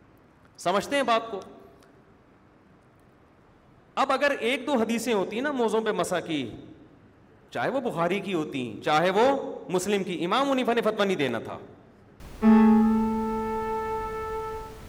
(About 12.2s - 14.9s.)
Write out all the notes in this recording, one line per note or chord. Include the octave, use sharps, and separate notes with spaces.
A3 G#4
A4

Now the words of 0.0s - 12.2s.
سمجھتے ہیں بات کو اب اگر ایک دو حدیثیں ہوتی ہیں نا موضوع پہ مسا کی چاہے وہ بخاری کی ہوتی چاہے وہ مسلم کی امام منیفا نے فتوا نہیں دینا تھا